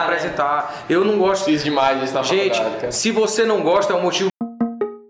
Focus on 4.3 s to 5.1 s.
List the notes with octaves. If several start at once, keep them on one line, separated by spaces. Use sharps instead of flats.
A#3
A#3
G#4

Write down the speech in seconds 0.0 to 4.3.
apresentar. Eu não gosto Fiz demais isso na Gente, se você não gosta, é um motivo